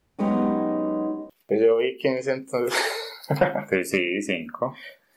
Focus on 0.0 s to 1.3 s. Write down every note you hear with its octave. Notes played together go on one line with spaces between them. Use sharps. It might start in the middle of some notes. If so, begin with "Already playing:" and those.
F#3 G#3 B3 C#4 D#4 G4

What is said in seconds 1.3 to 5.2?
Pues yo vi 15, entonces. Sí, sí, cinco.